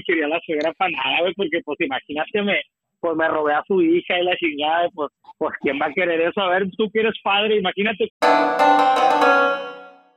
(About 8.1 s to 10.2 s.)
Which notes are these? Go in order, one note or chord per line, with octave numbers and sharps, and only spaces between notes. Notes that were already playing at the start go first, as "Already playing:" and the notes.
D#3 F#3 B3 D4 E4
C4 D4
C4
D#3 F#3 B3 C4
D4
B3 C#4